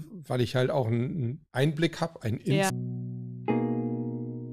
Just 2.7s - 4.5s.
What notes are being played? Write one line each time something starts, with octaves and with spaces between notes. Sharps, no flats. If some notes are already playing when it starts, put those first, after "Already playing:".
Already playing: B2 F#3
B2 A#3 D#4 G#4